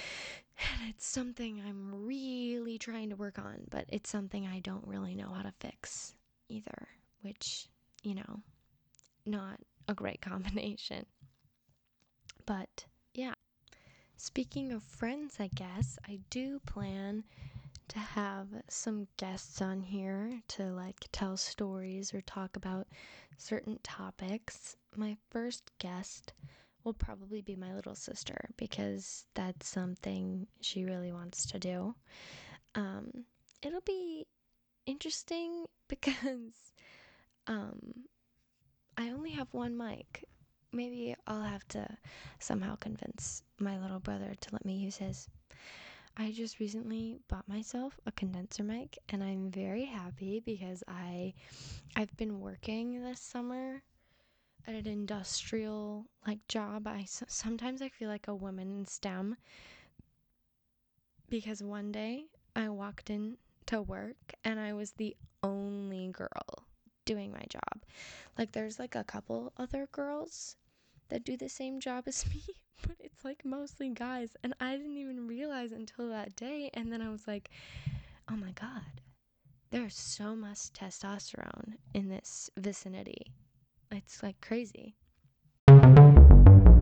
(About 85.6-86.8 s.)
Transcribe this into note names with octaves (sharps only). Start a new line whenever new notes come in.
C#3
C3
D3
C#2
G1
G2
A#1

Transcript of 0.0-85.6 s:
And it's something I'm really trying to work on, but it's something I don't really know how to fix either, which, you know, not a great combination. But yeah. Speaking of friends, I guess, I do plan to have some guests on here to like tell stories or talk about certain topics. My first guest will probably be my little sister because that's something she really wants to do. Um, it'll be interesting because um, I only have one mic. Maybe I'll have to somehow convince my little brother to let me use his. I just recently bought myself a condenser mic and I'm very happy because I I've been working this summer at an industrial like job. I sometimes I feel like a woman in STEM because one day I walked in to work and I was the only girl doing my job. Like there's like a couple other girls that do the same job as me, but it's like mostly guys. And I didn't even realize until that day. And then I was like, oh my God, there's so much testosterone in this vicinity. It's like crazy.